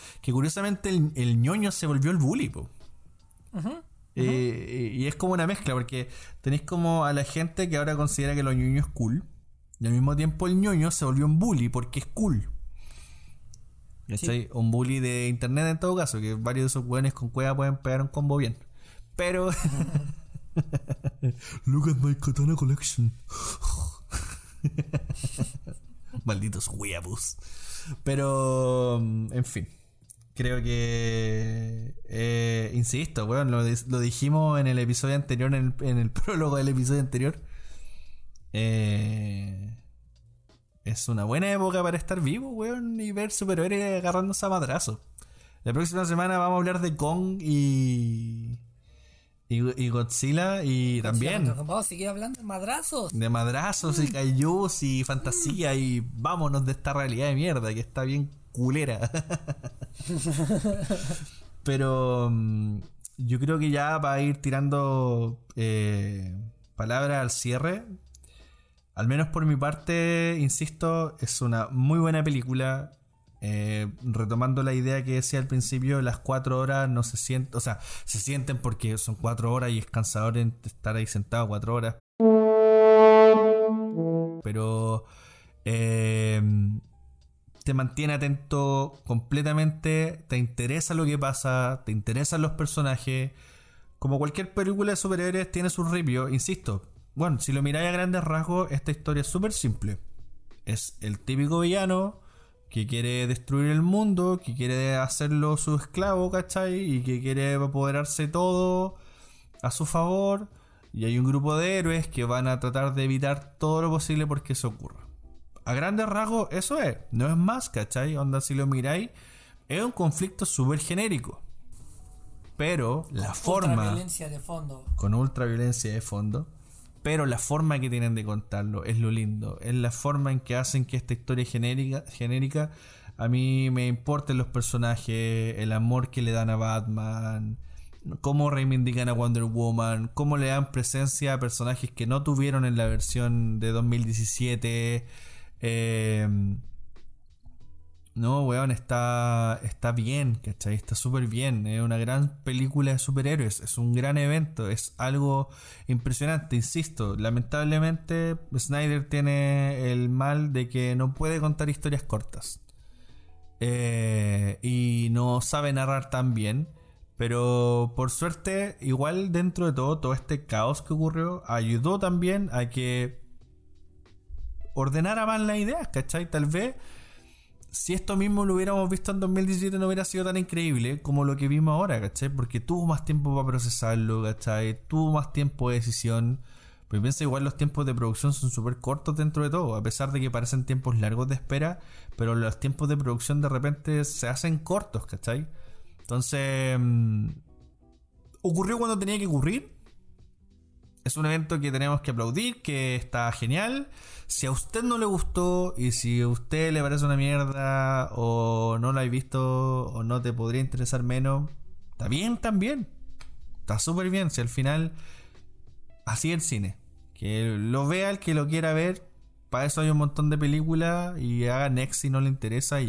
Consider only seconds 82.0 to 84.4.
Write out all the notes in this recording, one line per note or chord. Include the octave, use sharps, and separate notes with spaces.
A3
A3
E3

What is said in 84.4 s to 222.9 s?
pero eh, te mantiene atento completamente, te interesa lo que pasa, te interesan los personajes. Como cualquier película de superhéroes tiene sus ripios, insisto. Bueno, si lo miráis a grandes rasgos, esta historia es súper simple. Es el típico villano que quiere destruir el mundo, que quiere hacerlo su esclavo, ¿cachai? Y que quiere apoderarse todo a su favor. Y hay un grupo de héroes que van a tratar de evitar todo lo posible porque eso ocurra. A grandes rasgos, eso es. No es más, ¿cachai? Onda, si lo miráis, es un conflicto súper genérico. Pero la forma violencia de fondo. con ultra violencia de fondo. Pero la forma que tienen de contarlo es lo lindo. Es la forma en que hacen que esta historia genérica, genérica a mí me importen los personajes, el amor que le dan a Batman, cómo reivindican a Wonder Woman, cómo le dan presencia a personajes que no tuvieron en la versión de 2017. Eh, no, weón, está, está bien, ¿cachai? Está súper bien. Es una gran película de superhéroes. Es un gran evento. Es algo impresionante, insisto. Lamentablemente, Snyder tiene el mal de que no puede contar historias cortas. Eh, y no sabe narrar tan bien. Pero por suerte, igual dentro de todo, todo este caos que ocurrió ayudó también a que ordenara más las ideas, ¿cachai? Tal vez si esto mismo lo hubiéramos visto en 2017 no hubiera sido tan increíble como lo que vimos ahora, ¿cachai? Porque tuvo más tiempo para procesarlo, ¿cachai? Tuvo más tiempo de decisión. Pues piensa igual los tiempos de producción son súper cortos dentro de todo, a pesar de que parecen tiempos largos de espera, pero los tiempos de producción de repente se hacen cortos, ¿cachai? Entonces, mm, ocurrió cuando tenía que ocurrir. Es un evento que tenemos que aplaudir, que está genial. Si a usted no le gustó y si a usted le parece una mierda o no lo ha visto o no te podría interesar menos, está bien también. Está súper bien. Si al final así el cine. Que lo vea el que lo quiera ver. Para eso hay un montón de películas y haga next si no le interesa y